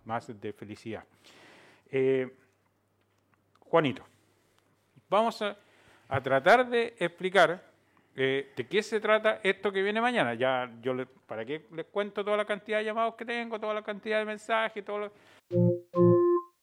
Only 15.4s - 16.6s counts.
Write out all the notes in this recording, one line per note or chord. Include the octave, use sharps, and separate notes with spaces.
A#2 F3
A#2 F3 F4